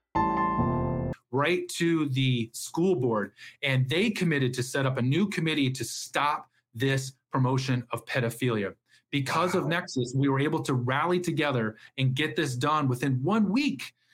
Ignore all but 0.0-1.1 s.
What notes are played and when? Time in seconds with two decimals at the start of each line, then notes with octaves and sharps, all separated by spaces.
0.15 A1 A2 G3 A5 C6
0.37 A5 C6
0.58 F1 E2 C3 F3 A#3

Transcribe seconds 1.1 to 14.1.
right to the school board. And they committed to set up a new committee to stop this promotion of pedophilia Because wow. of Nexus, we were able to rally together and get this done within one week.